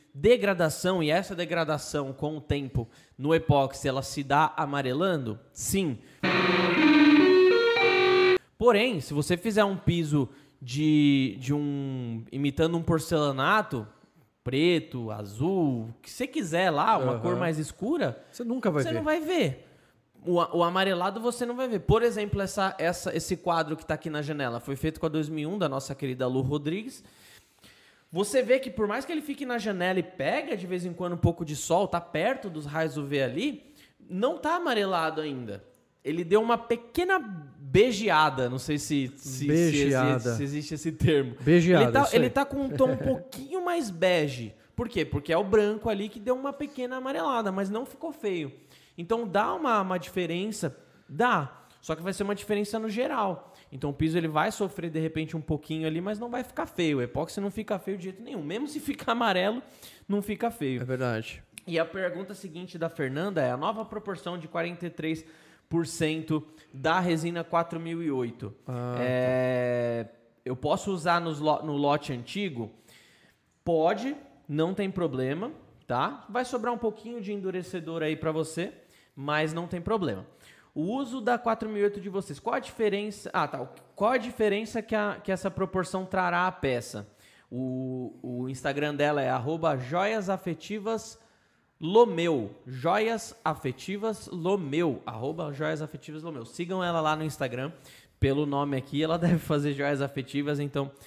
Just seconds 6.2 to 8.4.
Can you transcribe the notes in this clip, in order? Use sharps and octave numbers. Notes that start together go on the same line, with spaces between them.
F#3 F4
D4 D#4
F#4
A#4
F#4 G5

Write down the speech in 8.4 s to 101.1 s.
Porém, se você fizer um piso de, de um imitando um porcelanato, preto, azul, o que você quiser lá, uma Aham. cor mais escura, Você nunca vai você ver. não vai ver. O, o amarelado você não vai ver. Por exemplo, essa, essa, esse quadro que está aqui na janela foi feito com a 2001 da nossa querida Lu Rodrigues. Você vê que por mais que ele fique na janela e pega de vez em quando um pouco de sol, tá perto dos raios UV ali, não tá amarelado ainda. Ele deu uma pequena beijeada, não sei se, se, se Beijeada. existe, se existe esse termo. Beijeada, Ele tá, ele tá com um tom um pouquinho mais bege. Por quê? Porque é o branco ali que deu uma pequena amarelada, mas não ficou feio. Então dá uma, uma diferença, dá. Só que vai ser uma diferença no geral. Então o piso ele vai sofrer de repente um pouquinho ali, mas não vai ficar feio. O epóxi não fica feio de jeito nenhum. Mesmo se ficar amarelo, não fica feio. É verdade. E a pergunta seguinte da Fernanda é: a nova proporção de 43% da resina 4008. Ah, é, Eu posso usar no lote antigo? Pode, não tem problema, tá? Vai sobrar um pouquinho de endurecedor aí para você, mas não tem problema. O uso da 4008 de vocês, qual a diferença? Ah, tá. Qual a diferença que, a- que essa proporção trará à peça? O, o Instagram dela é arroba joiasafetivas Lomeu, Joias Afetivas Lomeu, arroba Joias Afetivas Lomeu. Sigam ela lá no Instagram, pelo nome aqui, ela deve fazer joias afetivas, então